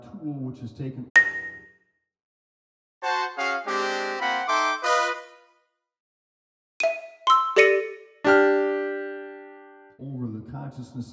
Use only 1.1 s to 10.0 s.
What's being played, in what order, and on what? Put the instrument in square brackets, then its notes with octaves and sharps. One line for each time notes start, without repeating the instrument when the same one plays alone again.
[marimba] A#6
[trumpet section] F#4 C5 A5
C#4 F#4 G#4 F5
G#3 C4 D4 G4
A#3 C4 F4 F#5 B5
D#4 A4 E5 G5 C6 D6
F4 B4 D#5
[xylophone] E5 D#7
C6 E6
G4 A4 D5 A#6 C#7 D#7
[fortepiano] D4 G4 F6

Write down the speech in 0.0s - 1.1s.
tool which has taken